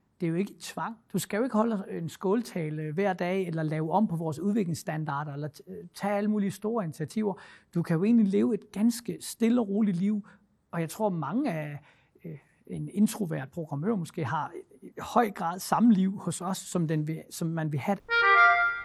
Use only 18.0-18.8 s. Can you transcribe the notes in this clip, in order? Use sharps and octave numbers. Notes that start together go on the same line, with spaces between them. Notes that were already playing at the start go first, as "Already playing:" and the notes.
A#4
G4
F5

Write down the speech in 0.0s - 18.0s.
Det er jo ikke tvang. Du skal jo ikke holde en skåltale hver dag, eller lave om på vores udviklingsstandarder, eller øh, tage alle mulige store initiativer. Du kan jo egentlig leve et ganske stille og roligt liv, og jeg tror, mange af øh, en introvert programmør måske har i høj grad samme liv hos os, som, den vil, som man vil have et